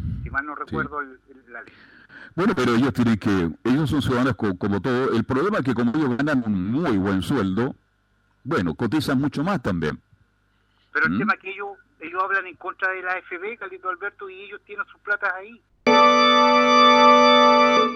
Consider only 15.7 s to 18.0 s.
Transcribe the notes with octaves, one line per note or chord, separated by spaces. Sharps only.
B3 A4 D5 D6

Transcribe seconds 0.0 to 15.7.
si mal no recuerdo el- el- la ley. Bueno, pero ellos tienen que, ellos son ciudadanos co- como todo. El problema es que como ellos ganan un muy buen sueldo, bueno, cotizan mucho más también. Pero el ¿Mm? tema es que ellos, ellos hablan en contra de la AFB, Carlito Alberto, y ellos tienen sus platas ahí.